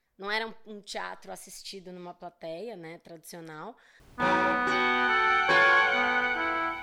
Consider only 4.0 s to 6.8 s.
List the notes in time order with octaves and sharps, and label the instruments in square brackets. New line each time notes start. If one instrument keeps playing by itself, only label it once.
[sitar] G#2 F#3 [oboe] B3
[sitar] F#4 [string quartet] F#5 G5 A5
[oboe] A4
[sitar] F4 A4 B4 [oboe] C#5
[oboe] B3
E4